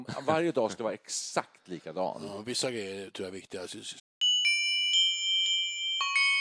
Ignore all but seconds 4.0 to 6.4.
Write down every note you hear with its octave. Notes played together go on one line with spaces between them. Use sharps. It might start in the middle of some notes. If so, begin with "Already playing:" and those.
F#7
D7
G7
G7
C#6
C#7